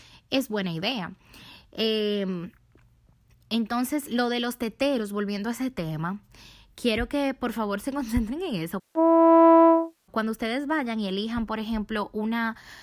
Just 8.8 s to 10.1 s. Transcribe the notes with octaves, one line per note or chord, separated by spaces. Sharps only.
E4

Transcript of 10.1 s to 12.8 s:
Cuando ustedes vayan y elijan, por ejemplo, una